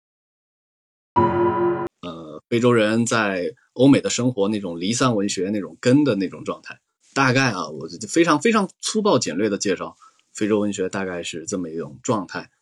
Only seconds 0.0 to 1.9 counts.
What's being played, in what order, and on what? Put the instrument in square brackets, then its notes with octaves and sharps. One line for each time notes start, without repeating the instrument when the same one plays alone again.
[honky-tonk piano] F#1 A#2 B5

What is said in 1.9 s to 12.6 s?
呃，非洲人在欧美的生活那种离散文学那种根的那种状态。大概啊，我非常非常粗暴简略的介绍非洲文学，大概是这么一种状态。